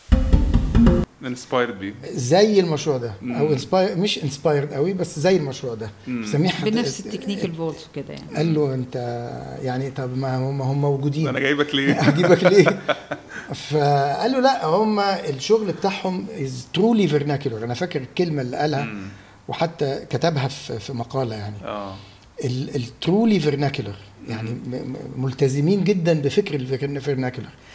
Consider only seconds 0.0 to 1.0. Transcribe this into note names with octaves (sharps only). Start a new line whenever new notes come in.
C4
D4
C4
A#3
F3